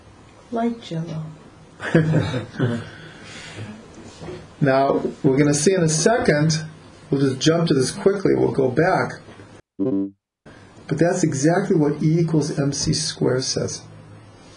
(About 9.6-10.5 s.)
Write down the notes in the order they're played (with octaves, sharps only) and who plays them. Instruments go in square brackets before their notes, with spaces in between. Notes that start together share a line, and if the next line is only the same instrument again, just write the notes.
[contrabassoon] G2
C3
G2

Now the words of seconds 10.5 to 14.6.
but that's exactly what E equals mc squared says.